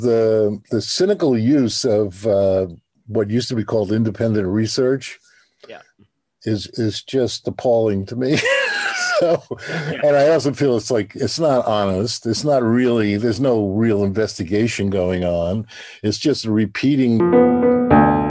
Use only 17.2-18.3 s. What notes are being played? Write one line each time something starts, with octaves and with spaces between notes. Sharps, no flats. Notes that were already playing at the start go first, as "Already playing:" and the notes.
Already playing: F3
B3
B3
D2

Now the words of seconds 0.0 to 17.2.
the the cynical use of uh what used to be called independent research yeah. is is just appalling to me so, and I also feel it's like it's not honest. It's not really. There's no real investigation going on. It's just repeating